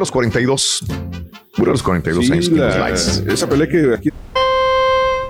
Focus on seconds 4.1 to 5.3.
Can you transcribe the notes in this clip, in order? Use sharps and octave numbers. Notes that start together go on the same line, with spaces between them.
C5